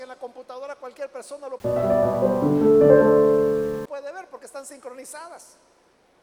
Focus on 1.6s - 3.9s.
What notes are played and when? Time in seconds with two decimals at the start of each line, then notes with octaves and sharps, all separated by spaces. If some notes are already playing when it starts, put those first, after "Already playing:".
1.64 B2 D5
1.76 E5
1.83 G3
1.90 D5
2.02 B2 D5
2.22 G3 C5
2.42 D3
2.61 A3
2.81 D3 D5
2.90 C5
3.00 A3 D5